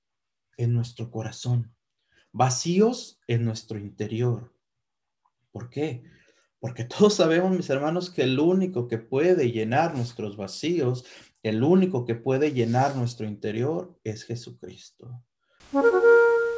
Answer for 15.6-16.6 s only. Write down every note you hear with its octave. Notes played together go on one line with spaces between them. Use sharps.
C#4
A#4
F#4
A#4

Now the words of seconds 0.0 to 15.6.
en nuestro corazón. vacíos en nuestro interior. ¿Por qué? Porque todos sabemos, mis hermanos, que el único que puede llenar nuestros vacíos, el único que puede llenar nuestro interior es Jesucristo.